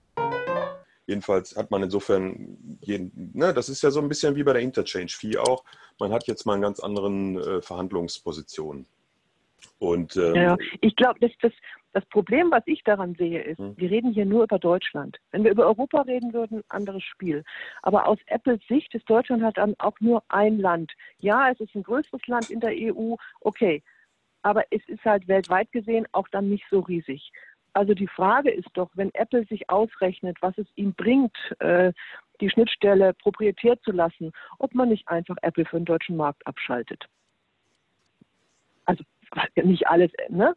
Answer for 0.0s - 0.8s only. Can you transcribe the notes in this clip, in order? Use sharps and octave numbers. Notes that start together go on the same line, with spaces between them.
C#3 A#4
B4
F3 C5
D5
C#5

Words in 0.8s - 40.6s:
Jedenfalls hat man insofern, jeden, ne, das ist ja so ein bisschen wie bei der Interchange-Fee auch, man hat jetzt mal einen ganz anderen äh, Verhandlungspositionen. Und, ähm, ja, ich glaube, das, das, das Problem, was ich daran sehe, ist, hm. wir reden hier nur über Deutschland. Wenn wir über Europa reden würden, anderes Spiel. Aber aus Apples Sicht ist Deutschland halt dann auch nur ein Land. Ja, es ist ein größeres Land in der EU, okay. Aber es ist halt weltweit gesehen auch dann nicht so riesig. Also die Frage ist doch, wenn Apple sich ausrechnet, was es ihm bringt, äh, die Schnittstelle proprietär zu lassen, ob man nicht einfach Apple für den deutschen Markt abschaltet. Also nicht alles, ne?